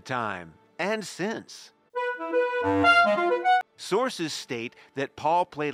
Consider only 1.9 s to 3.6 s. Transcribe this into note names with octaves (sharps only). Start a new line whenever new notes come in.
B4
E4
B4
G2
F5
G#3
F4
B4
F#5